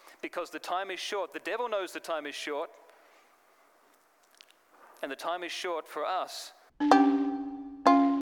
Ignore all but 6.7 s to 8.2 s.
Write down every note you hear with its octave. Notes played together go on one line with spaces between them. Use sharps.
D4
C#4 G4
C#4 F4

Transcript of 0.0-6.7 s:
Because the time is short. The devil knows the time is short. And the time is short for us